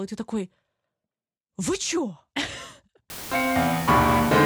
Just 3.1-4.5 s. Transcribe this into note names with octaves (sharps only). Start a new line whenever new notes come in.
C4 F5 C#7
E2
E1 A#1 D#2 G4 B5 C#6
D3 D#3 G#3 A3 C5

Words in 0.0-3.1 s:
И ты такой, вы чё?